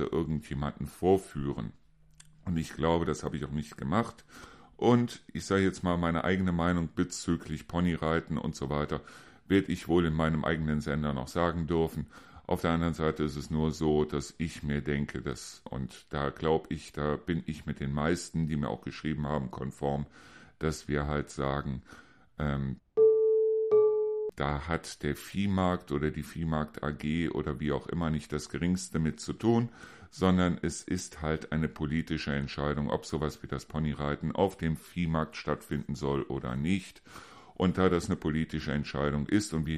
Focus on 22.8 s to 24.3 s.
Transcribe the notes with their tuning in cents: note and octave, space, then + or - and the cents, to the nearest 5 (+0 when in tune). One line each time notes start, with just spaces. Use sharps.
A4 +0
A4 -45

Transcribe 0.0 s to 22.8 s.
irgendjemanden vorführen. Und ich glaube, das habe ich auch nicht gemacht. Und ich sage jetzt mal meine eigene Meinung bezüglich Ponyreiten und so weiter, werde ich wohl in meinem eigenen Sender noch sagen dürfen. Auf der anderen Seite ist es nur so, dass ich mir denke, dass, und da glaube ich, da bin ich mit den meisten, die mir auch geschrieben haben, konform, dass wir halt sagen, ähm,